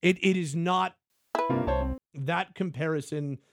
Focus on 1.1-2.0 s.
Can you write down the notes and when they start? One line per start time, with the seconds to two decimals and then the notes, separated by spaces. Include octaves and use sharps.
1.35 E4 B4
1.50 G2 C3 A#3 F4
1.67 C2 C5 C#5 A5
1.81 C4